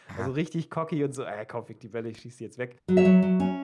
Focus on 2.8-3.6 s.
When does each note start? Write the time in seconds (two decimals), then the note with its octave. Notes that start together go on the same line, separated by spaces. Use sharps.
2.88 F#3
2.97 C#5 E5
3.05 F#3
3.23 F#3
3.40 C#4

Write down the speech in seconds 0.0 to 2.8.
also richtig cocky und so, ey, komm, fick die Bälle, ich schieß die jetzt weg.